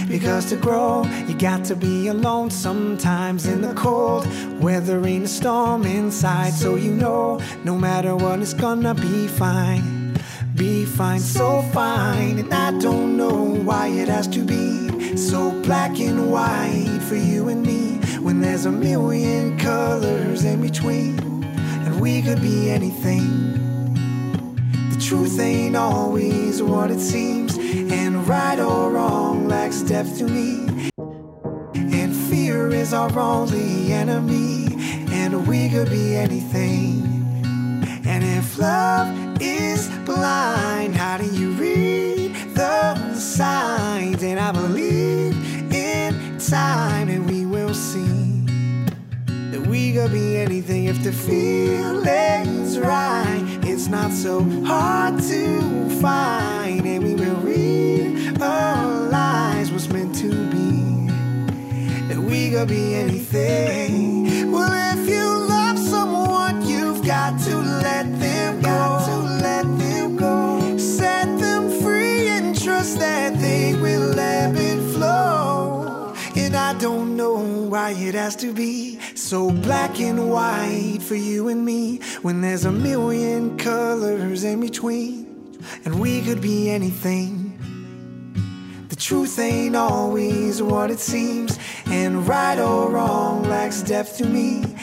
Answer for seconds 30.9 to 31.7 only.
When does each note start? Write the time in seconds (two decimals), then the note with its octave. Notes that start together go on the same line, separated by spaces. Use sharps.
30.98 F1 D#2 D#3
31.44 F1 D#2 D#3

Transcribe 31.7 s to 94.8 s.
And fear is our only enemy, and we could be anything. And if love is blind, how do you read the signs? And I believe time, and we will see that we could be anything if the feeling's right. It's not so hard to find, and we will realize what's meant to be. That we could be anything. Why it has to be so black and white for you and me when there's a million colors in between. And we could be anything. The truth ain't always what it seems, and right or wrong lacks depth to me.